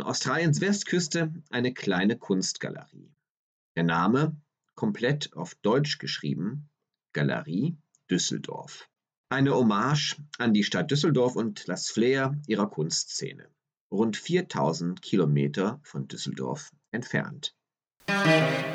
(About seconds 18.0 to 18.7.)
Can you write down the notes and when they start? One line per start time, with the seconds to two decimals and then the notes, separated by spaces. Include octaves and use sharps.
18.08 G3
18.25 D#3
18.41 C3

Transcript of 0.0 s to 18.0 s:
Australiens Westküste eine kleine Kunstgalerie. Der Name, komplett auf Deutsch geschrieben, Galerie Düsseldorf. Eine Hommage an die Stadt Düsseldorf und das Flair ihrer Kunstszene, rund 4000 Kilometer von Düsseldorf entfernt.